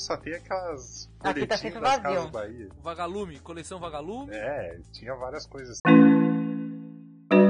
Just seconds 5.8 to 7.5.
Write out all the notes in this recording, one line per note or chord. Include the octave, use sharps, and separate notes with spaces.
E3 A3 C#4 E4 B4
G3 D4 F#4 B4 D5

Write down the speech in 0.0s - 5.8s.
só tem aquelas Aqui tá das. Casas Bahia. Vagalume, coleção Vagalume. É, tinha várias coisas